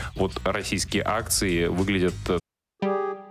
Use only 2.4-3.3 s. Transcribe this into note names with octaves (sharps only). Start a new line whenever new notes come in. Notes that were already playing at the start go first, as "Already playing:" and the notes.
G3 G4 G#4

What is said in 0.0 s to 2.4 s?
вот российские акции выглядят